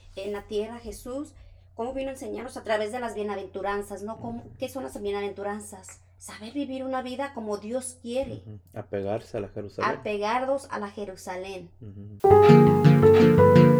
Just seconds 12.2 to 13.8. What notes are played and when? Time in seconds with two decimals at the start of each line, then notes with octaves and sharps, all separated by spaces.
12.24 G4
12.30 G2 G#4
12.49 D3 F3 A#3
12.67 G2
12.84 D3 F3 A#3
13.02 G2 A4
13.20 D3 F3 A#3
13.38 G2 B4
13.55 D3 F3 A#3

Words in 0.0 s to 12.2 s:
en la tierra, Jesús, cómo vino a enseñarnos a través de las bienaventuranzas, ¿no? ¿Qué son las bienaventuranzas? Saber vivir una vida como Dios quiere. Apegarse a la Jerusalén. Apegarnos a la Jerusalén.